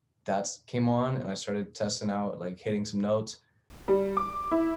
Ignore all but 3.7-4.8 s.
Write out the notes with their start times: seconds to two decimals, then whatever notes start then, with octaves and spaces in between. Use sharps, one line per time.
3.88 G3
4.17 D6
4.51 E4